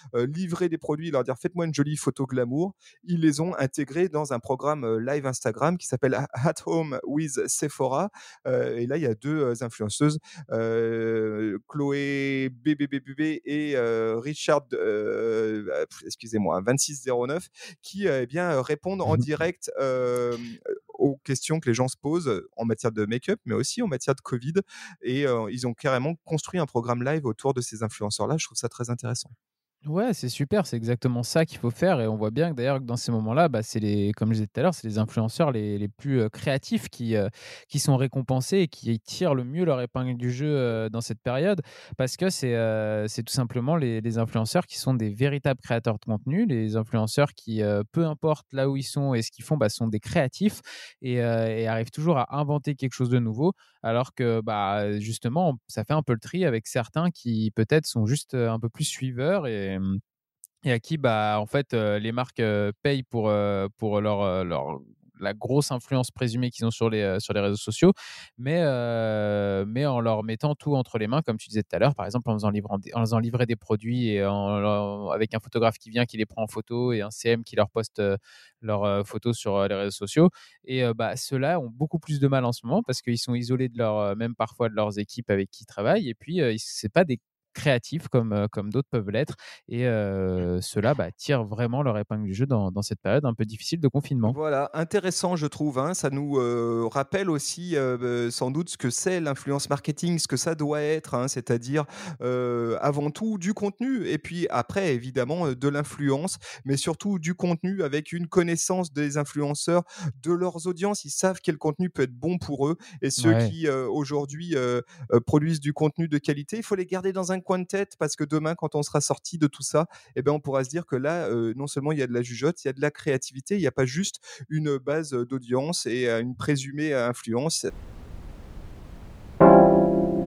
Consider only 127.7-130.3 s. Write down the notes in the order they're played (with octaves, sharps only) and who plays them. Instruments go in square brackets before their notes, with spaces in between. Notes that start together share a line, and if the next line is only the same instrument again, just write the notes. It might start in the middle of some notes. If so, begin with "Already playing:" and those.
[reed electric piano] E3 G3 C4 C#4 E4 F4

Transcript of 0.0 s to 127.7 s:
livrer des produits, leur dire faites-moi une jolie photo glamour, ils les ont intégrés dans un programme live Instagram qui s'appelle At Home with Sephora. Euh, et là, il y a deux euh, influenceuses, euh, Chloé BBBB et Richard, excusez-moi, 2609, qui eh bien répondent en direct aux questions que les gens se posent en matière de make-up, mais aussi en matière de Covid. Et ils ont carrément construit un programme live autour de ces influenceurs-là. Je trouve ça très intéressant. Ouais, c'est super, c'est exactement ça qu'il faut faire et on voit bien que d'ailleurs dans ces moments-là, bah, c'est les, comme je disais tout à l'heure, c'est les influenceurs les, les plus euh, créatifs qui, euh, qui sont récompensés et qui tirent le mieux leur épingle du jeu euh, dans cette période parce que c'est c'est tout simplement les, les, influenceurs qui sont des véritables créateurs de contenu, les influenceurs qui, peu importe là où ils sont et ce qu'ils font, bah, sont des créatifs et, et, arrivent toujours à inventer quelque chose de nouveau alors que bah, justement, ça fait un peu le tri avec certains qui peut-être sont juste un peu plus suiveurs et et, à qui bah en fait les marques payent pour pour leur leur la grosse influence présumée qu'ils ont sur les, sur les réseaux sociaux, mais, mais en leur mettant tout entre les mains, comme tu disais tout à l'heure, par exemple en faisant, livrer, en faisant livrer des produits et avec un photographe qui vient, qui les prend en photo et un CM qui leur poste leurs photos sur les réseaux sociaux. Et bah, ceux-là ont beaucoup plus de mal en ce moment parce qu'ils sont isolés de leur, même parfois de leurs équipes avec qui ils travaillent. Et puis, c'est pas des créatifs comme, euh, comme d'autres peuvent l'être. Et euh, cela bah, tire vraiment leur épingle du jeu dans, dans, cette période un peu difficile de confinement. Voilà, intéressant je trouve. Hein. Ça nous euh, rappelle aussi sans doute ce que c'est l'influence marketing, ce que ça doit être, hein. c'est-à-dire avant tout du contenu et puis après évidemment de l'influence, mais surtout du contenu avec une connaissance des influenceurs, de leurs audiences. Ils savent quel contenu peut être bon pour eux et ceux qui aujourd'hui produisent du contenu de qualité, il faut les garder dans un coin de tête parce que demain, quand on sera sorti de tout ça, eh ben, on pourra se dire que là, euh, non seulement il y a de la jugeote, il y a de la créativité, il n'y a pas juste une base d'audience et euh, une présumée influence.